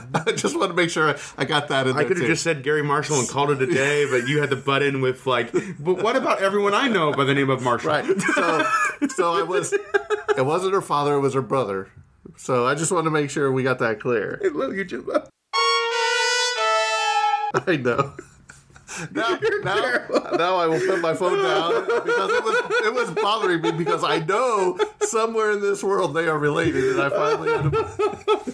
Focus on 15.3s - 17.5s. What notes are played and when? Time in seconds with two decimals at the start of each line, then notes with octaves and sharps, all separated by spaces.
15.54 A#4 C#6
15.92 B4
16.57 A4 E5
16.98 G#5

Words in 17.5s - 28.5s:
I know. Now, now, now I will put my phone down because it was it was bothering me because I know somewhere in this world they are related, and I finally had